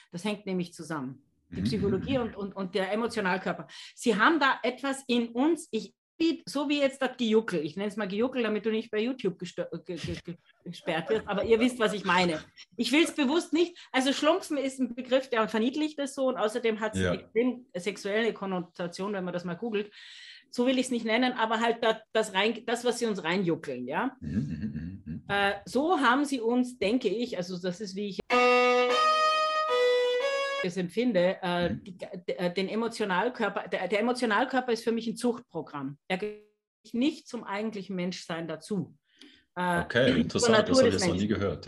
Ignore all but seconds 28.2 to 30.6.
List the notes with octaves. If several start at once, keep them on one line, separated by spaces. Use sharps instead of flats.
B3
D#5
B4
C#5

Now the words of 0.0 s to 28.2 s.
Das hängt nämlich zusammen die Psychologie und, und, und der Emotionalkörper. Sie haben da etwas in uns, ich, so wie jetzt das Gejuckel, ich nenne es mal Gejuckel, damit du nicht bei YouTube gesperrt wirst, aber ihr wisst, was ich meine. Ich will es bewusst nicht, also Schlumpfen ist ein Begriff, der verniedlicht es so und außerdem hat es ja. eine sexuelle Konnotation, wenn man das mal googelt so will ich es nicht nennen, aber halt das, das, rein, das, was sie uns reinjuckeln, ja. Mhm, mhm, mhm, äh, so haben sie uns, denke ich, also das ist, wie ich